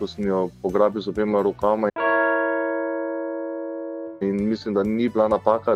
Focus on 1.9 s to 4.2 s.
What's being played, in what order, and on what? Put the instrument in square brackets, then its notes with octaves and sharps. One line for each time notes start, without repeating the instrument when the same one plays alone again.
[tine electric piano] E4 A#4 C#5